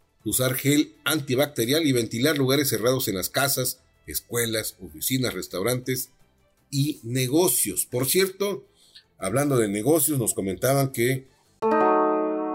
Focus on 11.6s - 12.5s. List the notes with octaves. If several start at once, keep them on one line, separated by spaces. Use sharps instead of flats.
A3
D#4
F#3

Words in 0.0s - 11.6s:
usar gel antibacterial y ventilar lugares cerrados en las casas, escuelas, oficinas, restaurantes y negocios. Por cierto, hablando de negocios, nos comentaban que